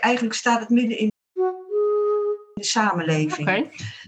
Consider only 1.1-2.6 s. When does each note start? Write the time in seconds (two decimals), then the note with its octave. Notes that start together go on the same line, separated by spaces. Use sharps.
1.37 F#4
1.70 G#4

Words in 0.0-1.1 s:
eigenlijk staat het midden in